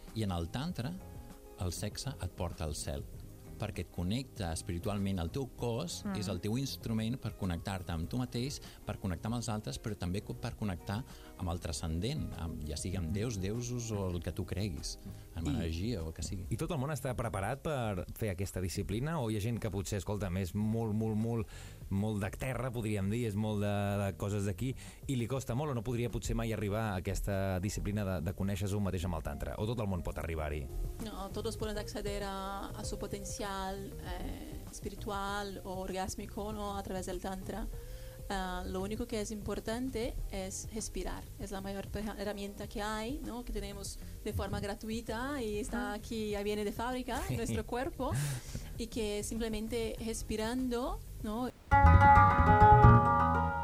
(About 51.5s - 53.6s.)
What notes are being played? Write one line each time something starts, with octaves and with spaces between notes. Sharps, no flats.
G2 C#4
E2 B3
G2
E2 C#4
G2 A#3
E2
B3
E2
G2 G#3
G#2 G#3
B2
A#2 A#3
G2
E2
A#3
B3
A#4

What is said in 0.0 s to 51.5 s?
I en el tantra, el sexe et porta al cel perquè et connecta espiritualment al teu cos, mm. és el teu instrument per connectar-te amb tu mateix, per connectar amb els altres, però també per connectar amb el transcendent, amb, ja sigui amb déus, deusos o el que tu creguis, amb I- energia o el que sigui. I tot el món està preparat per fer aquesta disciplina? O hi ha gent que potser, escolta, és molt, molt, molt, molt de terra, podríem dir, és molt de, de coses d'aquí, i li costa molt o no podria potser mai arribar a aquesta disciplina de, de conèixer-se un mateix amb el tantra? O tot el món pot arribar-hi? No, todos pueden acceder a, a su potencial eh, espiritual o orgásmico ¿no? a través del tantra. Ah, lo único que es importante es respirar. Es la mayor herramienta que hay, ¿no? que tenemos de forma gratuita y está aquí, ya viene de fábrica, en nuestro cuerpo, y que simplemente respirando, ¿no?